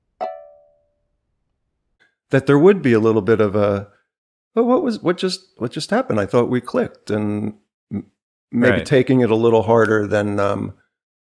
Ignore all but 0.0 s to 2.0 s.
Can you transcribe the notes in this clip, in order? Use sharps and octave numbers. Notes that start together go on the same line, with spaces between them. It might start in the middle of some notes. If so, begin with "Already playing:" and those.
D5 E5 F#5